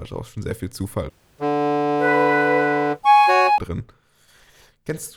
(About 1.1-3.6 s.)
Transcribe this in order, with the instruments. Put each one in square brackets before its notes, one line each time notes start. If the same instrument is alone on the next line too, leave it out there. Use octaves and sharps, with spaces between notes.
[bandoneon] D3
[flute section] B4
[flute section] G#5 [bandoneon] C#6
[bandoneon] F#4 C#5